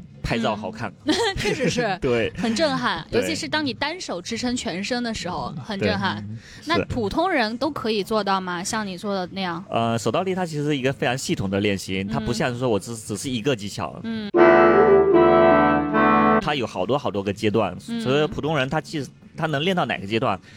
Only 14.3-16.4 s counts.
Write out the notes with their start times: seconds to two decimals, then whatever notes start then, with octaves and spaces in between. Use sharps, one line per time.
14.34 E2 D3 A3 E4 F4
14.74 G4
14.80 A4
14.88 G4
15.05 G4
15.12 E2 D3 A3 E4 F4
15.51 D4
15.90 E2 D3 A3 E4